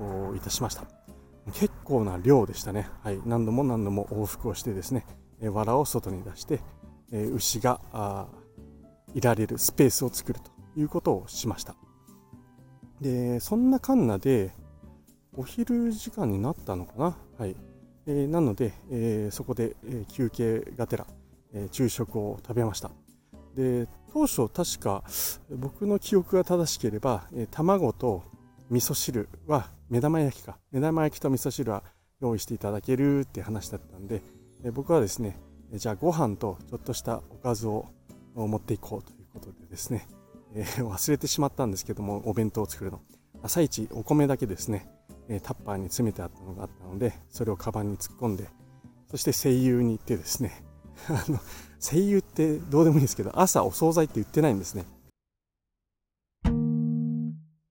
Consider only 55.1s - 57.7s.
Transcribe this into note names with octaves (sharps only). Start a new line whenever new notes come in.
D#3 A#3